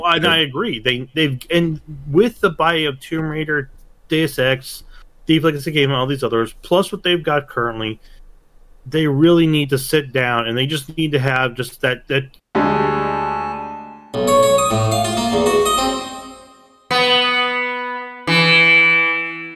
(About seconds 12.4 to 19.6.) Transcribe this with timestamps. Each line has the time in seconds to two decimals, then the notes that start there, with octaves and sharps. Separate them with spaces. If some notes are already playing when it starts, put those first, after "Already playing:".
12.55 D2 G3 G#3 G#5 A5
14.14 B1
14.28 C#5
14.43 C#5
14.58 D#6
14.71 A2
14.92 F5
15.05 F4
15.17 A#3
15.33 E2
15.46 F#4
15.66 D#5
15.78 C4
16.91 B3
18.27 E3